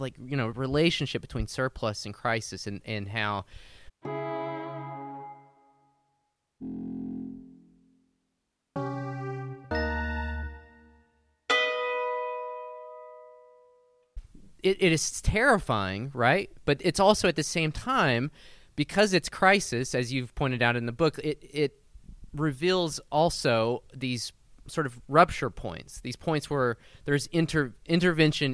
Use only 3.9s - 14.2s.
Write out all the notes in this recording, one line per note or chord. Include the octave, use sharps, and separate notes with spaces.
C#3 E4 G#4
F1
C3 C#4 G4
D2 A#3 D#4 A5 A#5 F#6 A#6
B4 D#5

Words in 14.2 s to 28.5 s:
it, it is terrifying, right? But it's also at the same time because it's crisis, as you've pointed out in the book. It it reveals also these sort of rupture points, these points where there's inter intervention